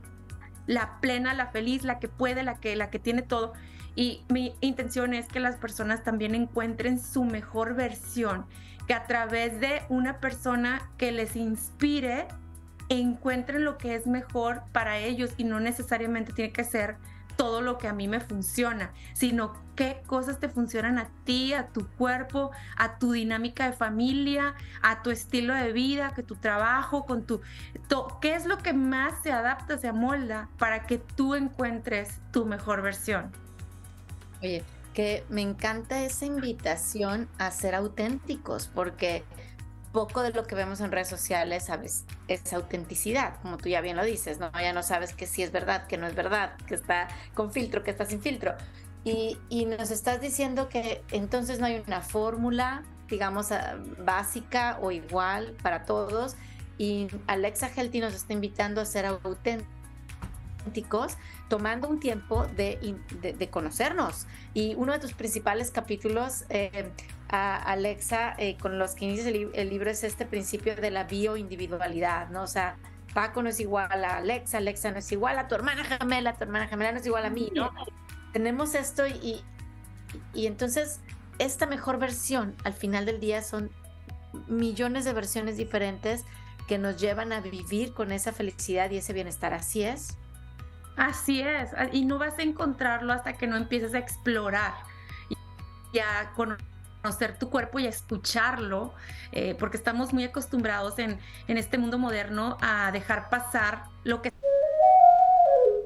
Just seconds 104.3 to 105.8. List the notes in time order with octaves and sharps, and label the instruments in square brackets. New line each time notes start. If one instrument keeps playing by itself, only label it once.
[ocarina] C#5
D#5
F#5
F5
F#5
F5
C#5
B4
G#4